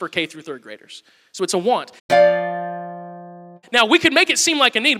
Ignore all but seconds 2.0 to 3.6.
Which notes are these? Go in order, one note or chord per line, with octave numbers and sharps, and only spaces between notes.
F3 D5 F5